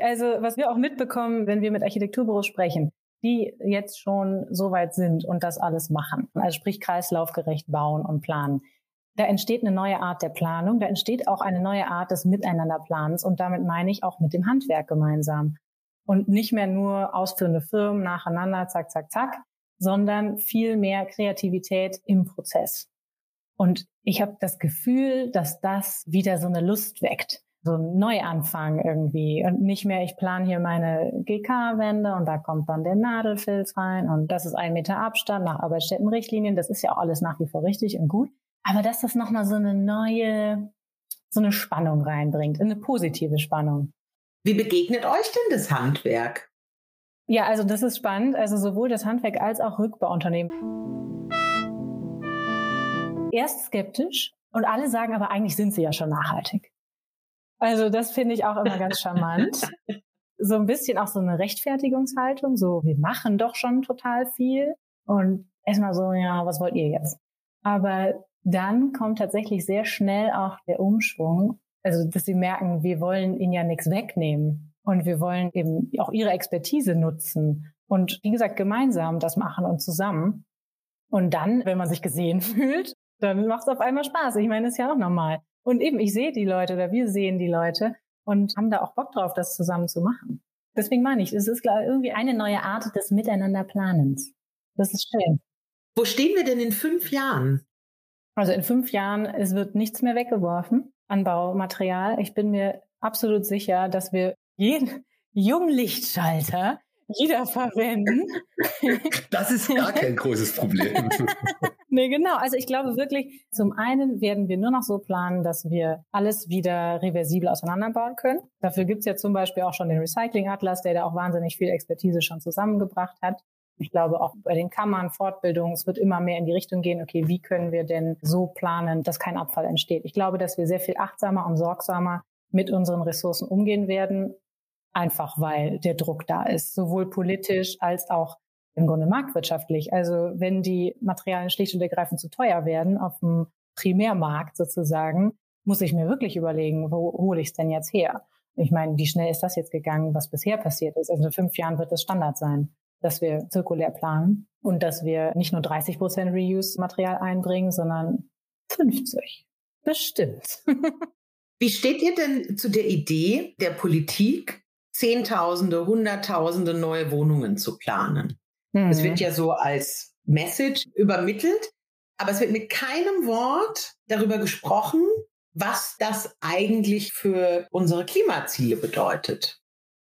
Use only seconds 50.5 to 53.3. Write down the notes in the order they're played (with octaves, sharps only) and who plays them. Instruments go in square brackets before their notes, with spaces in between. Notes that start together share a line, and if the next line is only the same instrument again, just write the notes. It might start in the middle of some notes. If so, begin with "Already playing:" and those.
Already playing: [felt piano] E4
A3
C3
E3
[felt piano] E4 [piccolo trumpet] E5
[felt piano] A3
C3
E3
[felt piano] E4 [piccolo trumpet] D5
[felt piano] A3
C3
E3
E4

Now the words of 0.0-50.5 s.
Also was wir auch mitbekommen, wenn wir mit Architekturbüros sprechen, die jetzt schon so weit sind und das alles machen. Also sprich kreislaufgerecht bauen und planen. Da entsteht eine neue Art der Planung, da entsteht auch eine neue Art des Miteinanderplanens und damit meine ich auch mit dem Handwerk gemeinsam. Und nicht mehr nur ausführende Firmen nacheinander, zack, zack, zack, sondern viel mehr Kreativität im Prozess. Und ich habe das Gefühl, dass das wieder so eine Lust weckt so ein Neuanfang irgendwie und nicht mehr, ich plane hier meine GK-Wände und da kommt dann der Nadelfilz rein und das ist ein Meter Abstand nach Arbeitsstättenrichtlinien. Das ist ja auch alles nach wie vor richtig und gut. Aber dass das nochmal so eine neue, so eine Spannung reinbringt, eine positive Spannung. Wie begegnet euch denn das Handwerk? Ja, also das ist spannend. Also sowohl das Handwerk als auch Rückbauunternehmen.